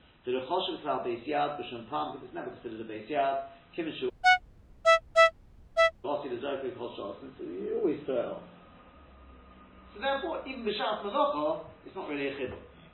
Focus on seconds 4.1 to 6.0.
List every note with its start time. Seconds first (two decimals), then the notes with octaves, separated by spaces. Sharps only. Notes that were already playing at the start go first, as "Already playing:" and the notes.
4.24 F#5
4.85 E5
5.16 E5
5.77 E5